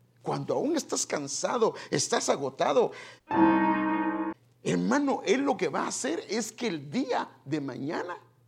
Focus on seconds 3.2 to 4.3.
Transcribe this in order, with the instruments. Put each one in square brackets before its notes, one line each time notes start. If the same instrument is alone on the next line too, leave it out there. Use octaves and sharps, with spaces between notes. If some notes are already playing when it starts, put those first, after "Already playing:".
[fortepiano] C2 A5 [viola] D#4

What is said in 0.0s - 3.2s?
cuando aún estás cansado, estás agotado,